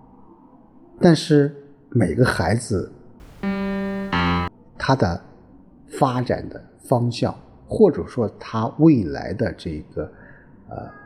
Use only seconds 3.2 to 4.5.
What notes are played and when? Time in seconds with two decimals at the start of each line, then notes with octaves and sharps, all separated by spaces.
3.43 G3
4.12 F2